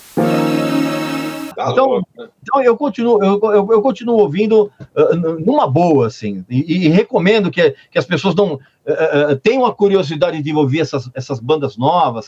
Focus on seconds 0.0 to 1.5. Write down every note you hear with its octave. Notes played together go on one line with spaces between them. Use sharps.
D#3 F3 A#3 C#4 D#4 E6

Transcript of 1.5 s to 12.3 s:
Tá então, louco, né? então eu continuo, eu, eu, eu continuo ouvindo n- numa boa, assim, e, e recomendo que, que as pessoas não ah, tenham a curiosidade de ouvir essas, essas bandas novas,